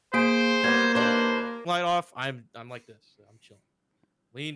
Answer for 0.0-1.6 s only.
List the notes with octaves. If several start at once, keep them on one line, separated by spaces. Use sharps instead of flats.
A#3 G#4 C5 D7
G3 A#3 B3 G#6
D#2 D4 B4 C5